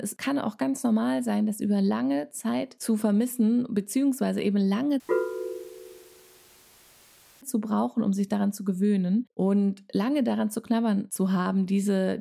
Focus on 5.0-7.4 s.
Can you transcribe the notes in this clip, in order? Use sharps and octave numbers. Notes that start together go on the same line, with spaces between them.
F4 F#4 A4 B4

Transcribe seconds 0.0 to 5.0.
es kann auch ganz normal sein, das über lange Zeit zu vermissen, beziehungsweise eben lange